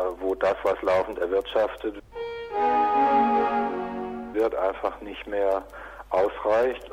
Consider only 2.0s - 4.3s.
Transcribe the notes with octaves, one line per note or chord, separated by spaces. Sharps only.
A#4
B3 D#4 G#4
A#3 C#4
F#3 A#3
F#4